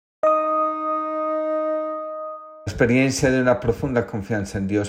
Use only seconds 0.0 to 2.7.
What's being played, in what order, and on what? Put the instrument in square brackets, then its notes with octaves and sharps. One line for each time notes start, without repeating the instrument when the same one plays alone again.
[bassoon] D#4 [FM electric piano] D#5 D#6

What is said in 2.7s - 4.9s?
experiencia de una profunda confianza en Dios